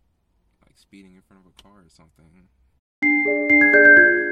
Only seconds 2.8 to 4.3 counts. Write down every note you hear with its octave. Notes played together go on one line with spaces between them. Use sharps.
D4 C7
G#4 D5
D4 C7
G#6
G#4 D5 G6
G6
F4 G#6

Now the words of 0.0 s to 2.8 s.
like speeding in front of a car or something.